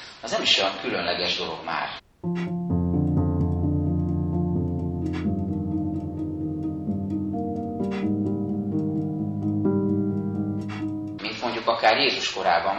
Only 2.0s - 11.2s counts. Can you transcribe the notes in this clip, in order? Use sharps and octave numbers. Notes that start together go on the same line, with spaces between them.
F3
F3
F2
D3
F2
F2
D3
F3
D3
F3
F2
F3
D#4
G2
D#3
D#4
D#4
D#4
D#3
D#4
G2
D#4
A#3
A#3
G3
G#2
G3
G#2
D#3
D#3
G#2
G#2
G3
G#2
D#3
G#2
D#4
D#4